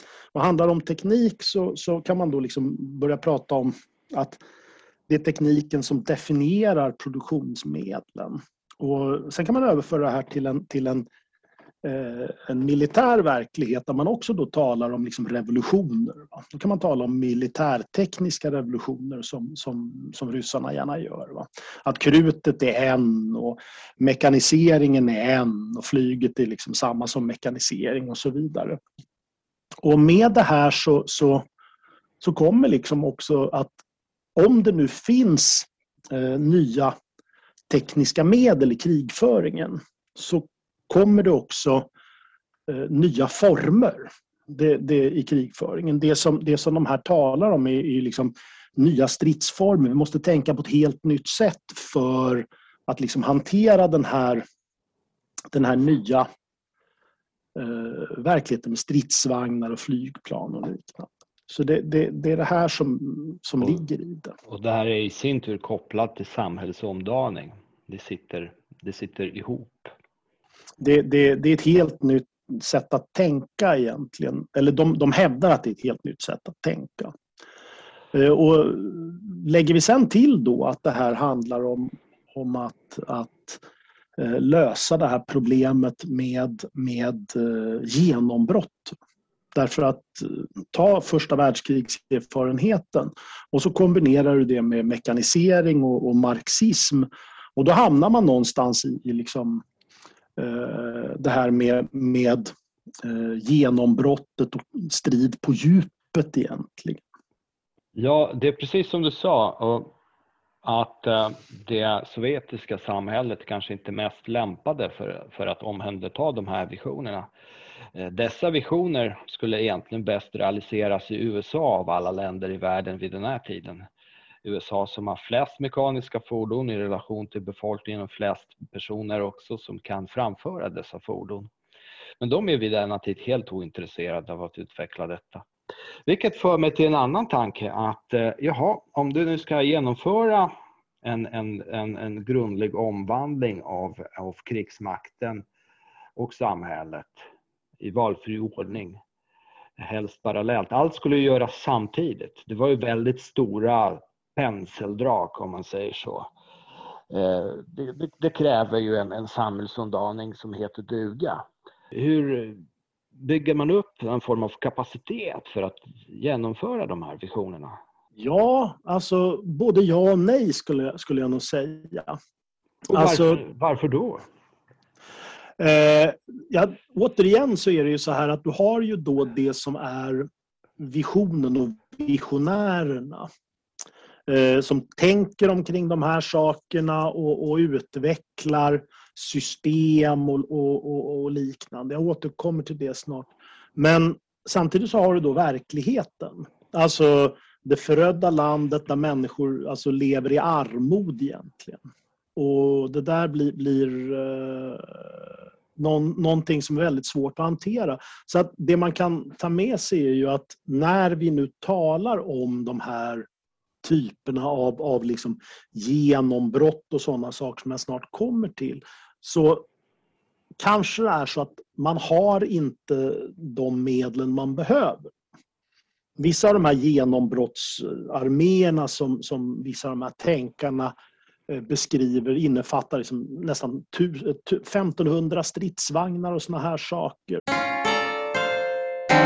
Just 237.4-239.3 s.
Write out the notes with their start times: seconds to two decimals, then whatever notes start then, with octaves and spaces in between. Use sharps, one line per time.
237.47 C#4 F4
237.85 A4 D5 A#5
238.34 C5 F5
239.09 D3 D#3 F3 G3 C4 C#4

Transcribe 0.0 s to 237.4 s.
Och handlar det om teknik så, så kan man då liksom börja prata om att det är tekniken som definierar produktionsmedlen. Och sen kan man överföra det här till en, till en, eh, en militär verklighet där man också då talar om liksom revolutioner. Va? Då kan man tala om militärtekniska revolutioner som, som, som ryssarna gärna gör. Va? Att krutet är en och mekaniseringen är en och flyget är liksom samma som mekanisering och så vidare. Och med det här så, så, så kommer liksom också att om det nu finns eh, nya tekniska medel i krigföringen så kommer det också eh, nya former det, det, i krigföringen. Det som, det som de här talar om är, är liksom nya stridsformer. Vi måste tänka på ett helt nytt sätt för att liksom hantera den här, den här nya eh, verkligheten med stridsvagnar och flygplan och liknande. Så det, det, det, är det här som, som och, ligger i det. Och det här är i sin tur kopplat till samhällsomdaning. Det sitter, det sitter ihop. Det, det, det är ett helt nytt sätt att tänka egentligen. Eller de, de hävdar att det är ett helt nytt sätt att tänka. Eh, och lägger vi sen till då att det här handlar om, om att, att eh, lösa det här problemet med, med eh, genombrott Därför att eh, ta första världskrigserfarenheten och så kombinerar du det med mekanisering och, och marxism och då hamnar man någonstans i, i liksom, eh, det här med, med eh, genombrottet och strid på djupet egentligen. Ja, det är precis som du sa. Och att eh, det sovjetiska samhället kanske inte är mest lämpade för, för att omhänderta de här visionerna. Eh, dessa visioner skulle egentligen bäst realiseras i USA av alla länder i världen vid den här tiden. USA som har flest mekaniska fordon i relation till befolkningen och flest personer också som kan framföra dessa fordon. Men de är vid denna tid helt ointresserade av att utveckla detta. Vilket för mig till en annan tanke att eh, jaha, om du nu ska genomföra en, en, en, en grundlig omvandling av, av krigsmakten och samhället i valfri ordning, helst parallellt. Allt skulle ju göras samtidigt. Det var ju väldigt stora penseldrag om man säger så. Eh, det, det, det kräver ju en, en samhällsomdaning som heter duga. Hur bygger man upp en form av kapacitet för att genomföra de här visionerna? Ja, alltså både ja och nej skulle, skulle jag nog säga. Och alltså, varför, varför då? Eh, ja, återigen så är det ju så här att du har ju då det som är visionen och visionärerna. Eh, som tänker omkring de här sakerna och, och utvecklar system och, och, och, liknande. Jag återkommer till det snart. Men samtidigt så har du då verkligheten. Alltså det förödda landet där människor alltså lever i armod egentligen. Och det där blir, blir eh, någon, någonting som är väldigt svårt att hantera. Så att det man kan ta med sig är ju att när vi nu talar om de här typerna av, av liksom genombrott och sådana saker som jag snart kommer till så kanske det är så att man har inte de medlen man behöver. vissa av de här genombrottsarméerna som, som vissa av de här tänkarna eh, beskriver innefattar liksom nästan 1500 stridsvagnar och såna här saker.